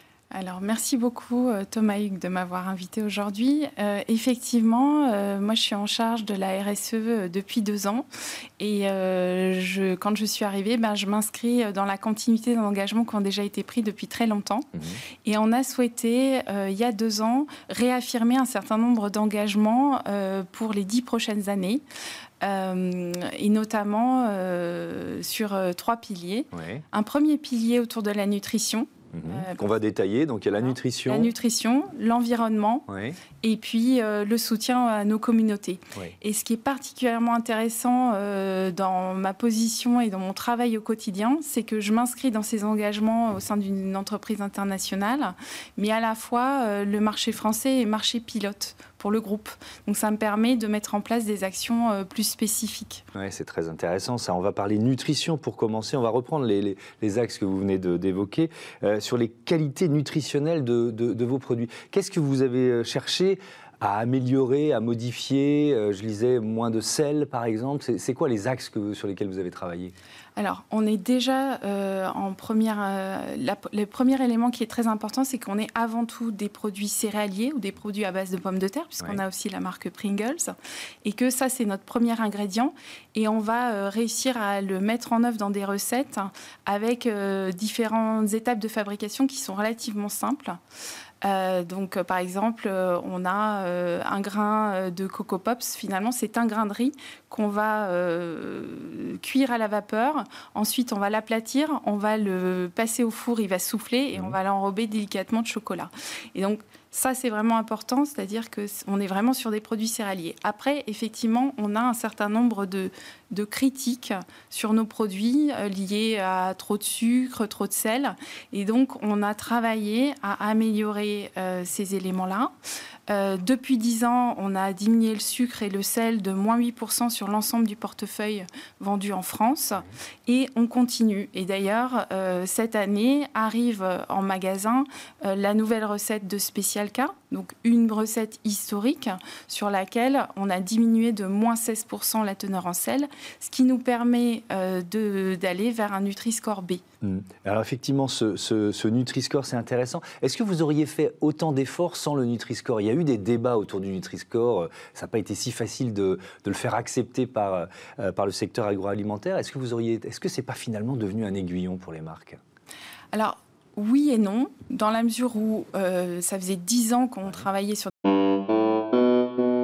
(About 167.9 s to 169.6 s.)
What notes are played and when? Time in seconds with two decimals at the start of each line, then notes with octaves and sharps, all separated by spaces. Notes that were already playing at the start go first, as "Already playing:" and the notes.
168.04 G2
168.48 A2
168.92 B2
169.38 B2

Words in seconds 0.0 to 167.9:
Alors, merci beaucoup euh, Thomas Hugues de m'avoir invité aujourd'hui. Euh, effectivement, euh, moi je suis en charge de la RSE depuis deux ans et je, quand je suis arrivée, ben, je m'inscris dans la continuité d'un engagement qui ont déjà été pris depuis très longtemps. Mhm. Et on a souhaité, il y a deux ans, réaffirmer un certain nombre d'engagements pour les dix prochaines années. et notamment sur trois piliers. Un premier pilier autour de la nutrition, Mhm. Qu'on va détailler. Donc il y a la nutrition. La nutrition, l'environnement et puis euh, le soutien à nos communautés. Et ce qui est particulièrement intéressant euh, dans ma position et dans mon travail au quotidien, c'est que je m'inscris dans ces engagements au sein d'une entreprise internationale, mais à la fois euh, le marché français et marché pilote pour le groupe. Donc ça me permet de mettre en place des actions euh, plus spécifiques. Oui, c'est très intéressant ça. On va parler nutrition pour commencer. On va reprendre les, axes que vous venez d'évoquer euh, sur les qualités nutritionnelles de, vos produits. Qu'est-ce que vous avez euh, cherché à améliorer, à modifier? Je lisais moins de sel, par exemple. C'est quoi les axes sur lesquels vous avez travaillé? Alors, on est déjà euh, en première. Euh, le premier élément qui est très important, c'est qu'on est avant tout des produits céréaliers ou des produits à base de pommes de terre, puisqu'on a aussi la marque Pringles, et que ça, c'est notre premier ingrédient. Et on va euh, réussir à le mettre en œuvre dans des recettes avec différentes étapes de fabrication qui sont relativement simples. Donc, par exemple, on a un grain de Coco Pops. Finalement, c'est un grain de riz qu'on va cuire à la vapeur Ensuite, on va l'aplatir, on va le passer au four, il va souffler et on mhm. va l'enrober délicatement de chocolat. Et donc, ça, c'est vraiment important, c'est-à-dire qu'on est vraiment sur des produits céréaliers. Après, effectivement, on a un certain nombre de, critiques sur nos produits euh, liés à trop de sucre, trop de sel. Et donc, on a travaillé à améliorer euh, ces éléments-là. Euh, depuis 10 ans, on a diminué le sucre et le sel de moins 8% sur l'ensemble du portefeuille vendu en France. Et on continue. Et d'ailleurs, euh, cette année arrive en magasin euh, la nouvelle recette de Special K, donc une recette historique sur laquelle on a diminué de moins 16% la teneur en sel, ce qui nous permet d'aller vers un Nutri-Score B. Mmh. Alors effectivement, ce, ce, Nutri-Score, c'est intéressant. Est-ce que vous auriez fait autant d'efforts sans le Nutri-Score? Il y a eu des débats autour du Nutri-Score. Ça n'a pas été si facile de, de le faire accepter par, euh, par le secteur agroalimentaire. Est-ce que vous auriez, est-ce que c'est pas finalement devenu un aiguillon pour les marques? Alors, oui et non, dans la mesure où euh, ça faisait dix ans qu'on travaillait sur